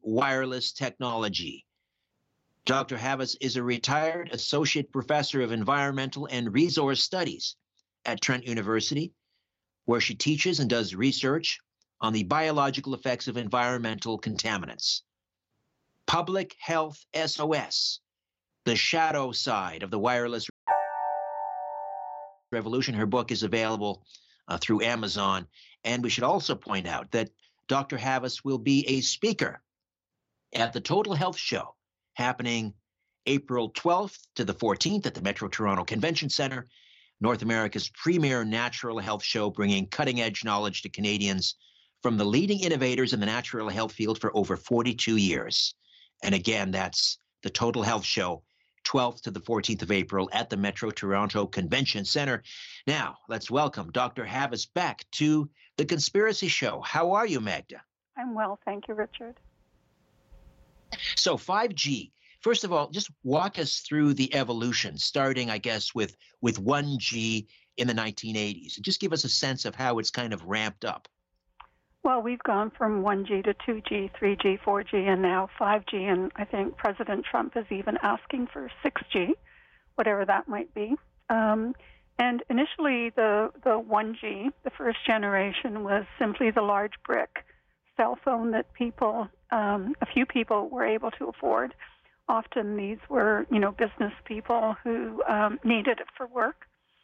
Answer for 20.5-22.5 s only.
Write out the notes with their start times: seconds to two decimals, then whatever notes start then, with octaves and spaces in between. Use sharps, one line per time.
20.67 D5 F#5 G5 A5 A#5